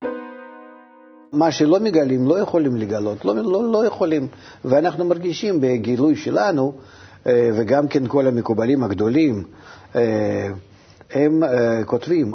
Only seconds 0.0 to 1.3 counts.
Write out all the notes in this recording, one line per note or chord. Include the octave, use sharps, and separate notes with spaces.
B3 D#4 B4 C5